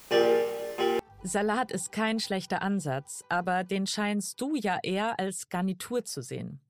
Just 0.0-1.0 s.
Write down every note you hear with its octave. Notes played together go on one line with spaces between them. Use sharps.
A#1 A#2 G3 D5
A#2 G3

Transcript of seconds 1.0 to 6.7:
Salat ist kein schlechter Ansatz, aber den scheinst du ja eher als Garnitur zu sehen.